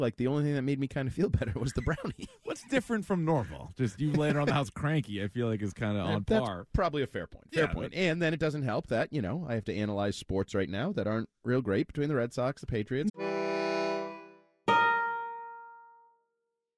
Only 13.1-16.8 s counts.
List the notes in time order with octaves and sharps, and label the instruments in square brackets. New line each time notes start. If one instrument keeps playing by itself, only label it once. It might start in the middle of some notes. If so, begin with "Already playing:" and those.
[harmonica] E3 G3 B4
[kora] A#4 D#5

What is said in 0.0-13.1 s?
Like the only thing that made me kind of feel better was the brownie. What's different from normal? Just you laying around the house cranky. I feel like is kind of on That's par. probably a fair point. Fair Yeah, point. And then it doesn't help that you know I have to analyze sports right now that aren't real great between the Red Sox, the Patriots.